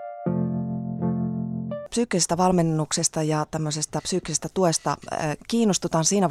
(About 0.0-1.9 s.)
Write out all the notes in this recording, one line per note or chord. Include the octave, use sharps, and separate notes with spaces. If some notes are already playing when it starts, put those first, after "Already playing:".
Already playing: D5 F5
F2 C3 F3 A3
F2 C3 F3 A3
D5